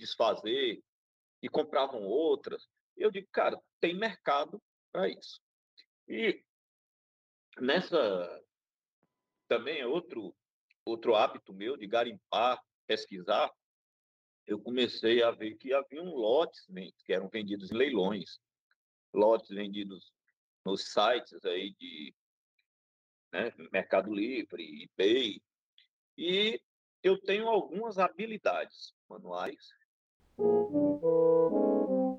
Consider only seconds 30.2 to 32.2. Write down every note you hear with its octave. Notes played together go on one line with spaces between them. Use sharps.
A2 F3 A#3 G#4
G2 C#3 E3 D4
E3 A#4 B4
G#3 A3 B3 C#4 D#4
G3 C4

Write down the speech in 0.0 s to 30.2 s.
desfazer e compravam outras. Eu digo, cara, tem mercado para isso. E nessa também é outro outro hábito meu de garimpar, pesquisar eu comecei a ver que havia um lotes que eram vendidos em leilões, lotes vendidos nos sites aí de né, Mercado Livre, eBay, e eu tenho algumas habilidades manuais,